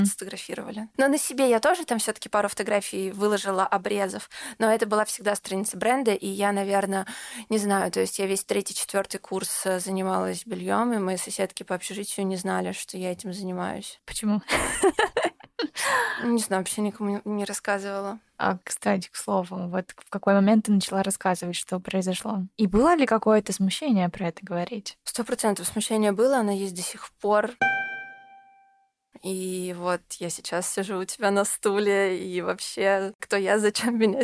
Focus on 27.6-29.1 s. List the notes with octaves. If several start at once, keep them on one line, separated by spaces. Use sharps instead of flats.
G5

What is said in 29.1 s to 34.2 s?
И вот я сейчас сижу у тебя на стуле, и вообще, кто я, зачем меня